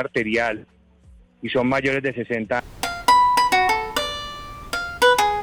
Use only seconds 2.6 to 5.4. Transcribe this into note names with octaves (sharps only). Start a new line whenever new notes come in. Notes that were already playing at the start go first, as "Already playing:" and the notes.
F5
B5
B5
F#4
A4
D5
F5
B4
G#4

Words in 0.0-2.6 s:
arterial y son mayores de 60